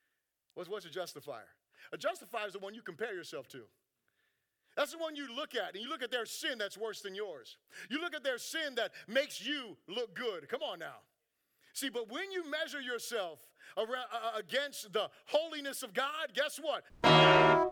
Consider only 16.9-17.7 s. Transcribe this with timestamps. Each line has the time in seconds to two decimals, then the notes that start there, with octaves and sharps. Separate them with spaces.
17.04 D#2 G#2 A#3 E4 F#4 D#5 E5